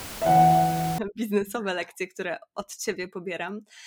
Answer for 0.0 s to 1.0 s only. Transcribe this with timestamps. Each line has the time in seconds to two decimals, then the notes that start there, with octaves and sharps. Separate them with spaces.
0.22 E5
0.26 E3 F#5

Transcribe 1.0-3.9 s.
biznesowe lekcje, które od Ciebie pobieram,